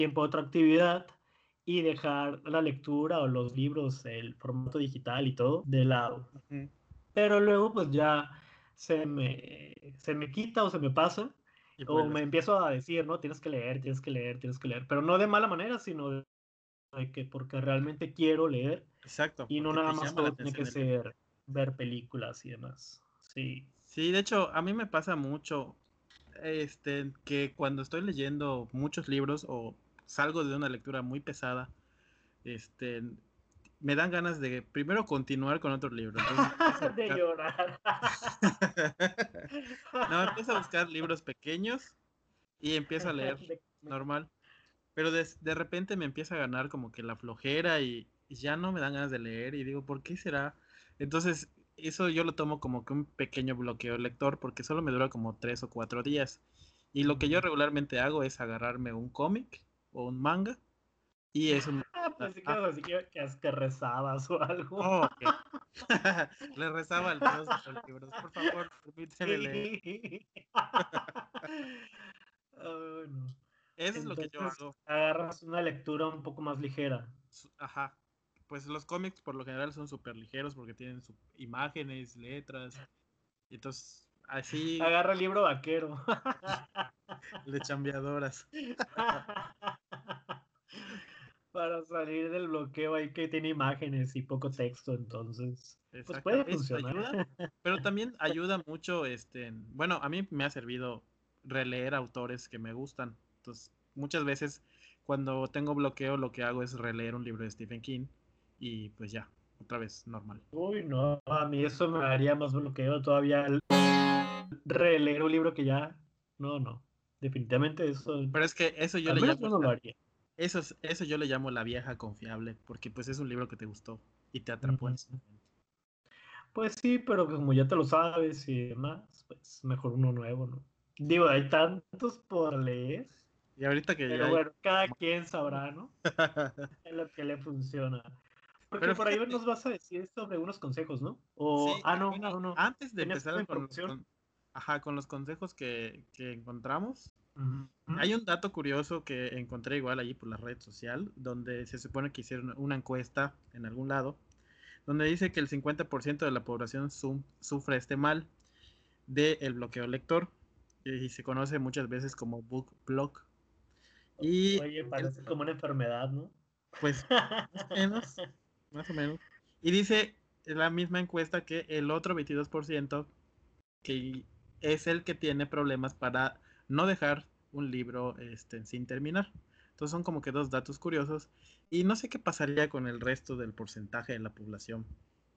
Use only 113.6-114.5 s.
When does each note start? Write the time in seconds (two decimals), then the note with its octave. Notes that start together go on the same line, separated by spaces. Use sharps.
113.70 C#3 F#3 G#3 C4 C#4 G#5